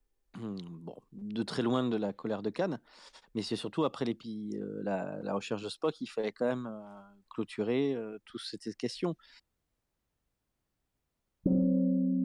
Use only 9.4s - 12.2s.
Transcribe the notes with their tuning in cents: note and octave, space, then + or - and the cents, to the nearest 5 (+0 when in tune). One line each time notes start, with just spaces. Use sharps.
F#3 +5 C4 +0